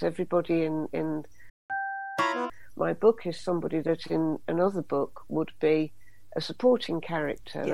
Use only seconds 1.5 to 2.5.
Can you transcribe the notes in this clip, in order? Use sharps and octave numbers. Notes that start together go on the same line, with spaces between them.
G5 G6
E4 F4 C#5 F5 A#5 B5 G#6
B3